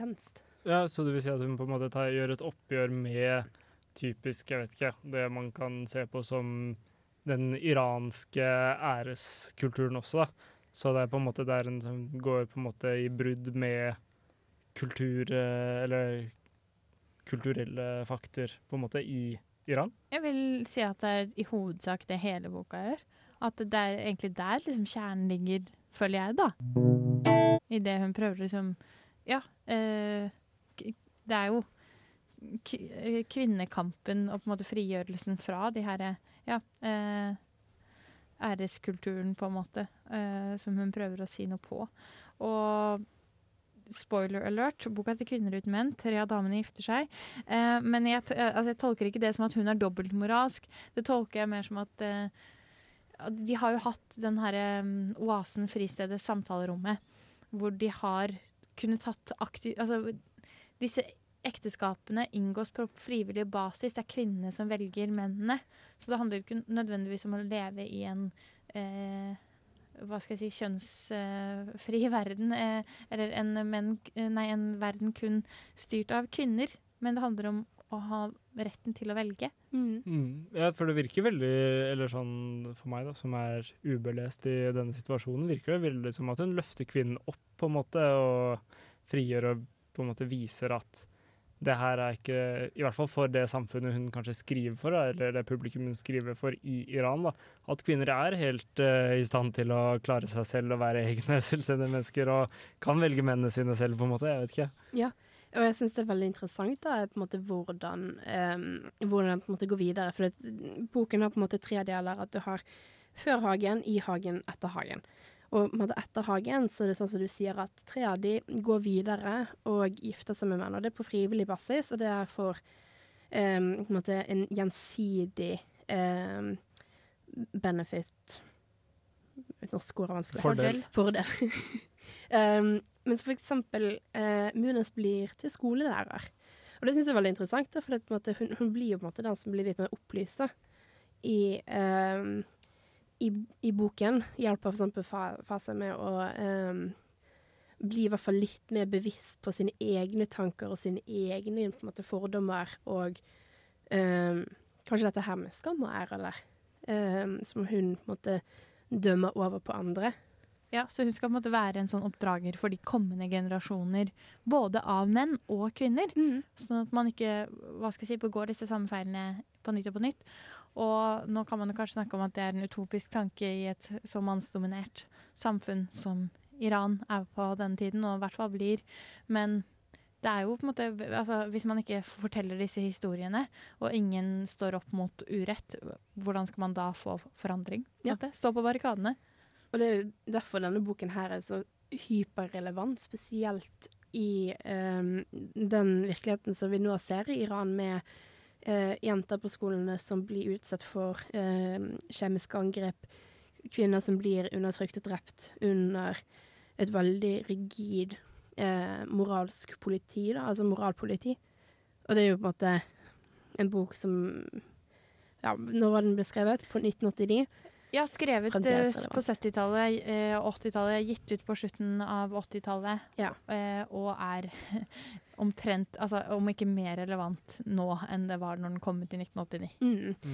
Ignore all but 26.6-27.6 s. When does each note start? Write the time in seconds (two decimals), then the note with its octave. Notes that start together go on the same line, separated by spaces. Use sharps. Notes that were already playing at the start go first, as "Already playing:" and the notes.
Already playing: B2
26.76 B2 D3
27.25 A3 E4 A4